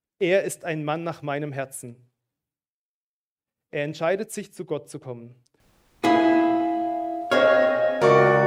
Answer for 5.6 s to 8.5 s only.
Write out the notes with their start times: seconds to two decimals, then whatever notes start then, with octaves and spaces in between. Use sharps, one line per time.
6.04 E4 G#4 F5
7.31 C4 G#4 C#5 D#5 F6
8.02 C#2 F#4 A#4 D5 C#6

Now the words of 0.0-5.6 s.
er ist ein Mann nach meinem Herzen. Er entscheidet sich, zu Gott zu kommen